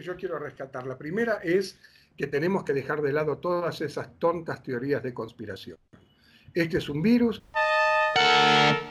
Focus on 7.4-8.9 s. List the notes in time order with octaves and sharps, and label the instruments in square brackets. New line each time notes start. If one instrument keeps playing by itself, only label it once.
[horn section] D#5 A5
[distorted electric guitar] D2 F#5 [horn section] A4 A#4